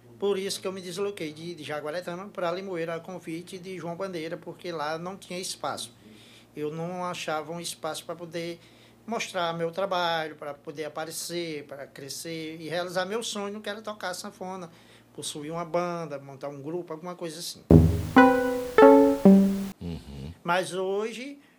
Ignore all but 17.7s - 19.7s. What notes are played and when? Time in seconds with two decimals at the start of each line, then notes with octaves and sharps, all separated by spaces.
17.71 G#1 E2
18.16 C4 B4
18.78 C#4 A4
19.25 G3